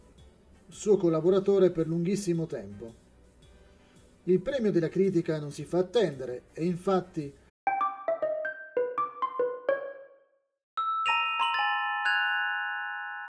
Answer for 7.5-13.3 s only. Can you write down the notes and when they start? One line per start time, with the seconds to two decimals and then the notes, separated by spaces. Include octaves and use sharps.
7.67 G5
7.81 D6
8.08 E5
8.22 D#5
8.45 G6
8.77 B4
8.98 D6
9.22 C6
9.39 B4
9.69 C#5
10.77 E6
11.06 A5 A#5 A#6 D#7 F7
11.40 A#5 C6 F#7
11.54 G#5 A6
12.05 F#6 G#6 F7